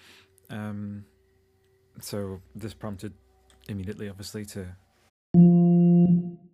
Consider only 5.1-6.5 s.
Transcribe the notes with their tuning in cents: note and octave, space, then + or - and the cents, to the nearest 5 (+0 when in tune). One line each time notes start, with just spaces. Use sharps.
F3 -10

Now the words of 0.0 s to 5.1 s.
Um, so this prompted immediately, obviously, to